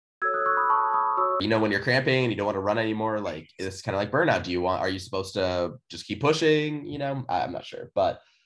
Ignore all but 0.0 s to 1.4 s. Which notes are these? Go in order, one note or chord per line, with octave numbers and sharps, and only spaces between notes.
F#4 A4 C#5 E6 G#6
D#6 F#6
C#6 E6
B5 D#6
A5 C#6
B5 D#6
F#4 C#5 C#6 E6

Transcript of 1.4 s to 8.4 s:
You know, when you're cramping and you don't want to run anymore, like it's kind of like burnout. Do you want, are you supposed to just keep pushing? You know, I'm not sure, but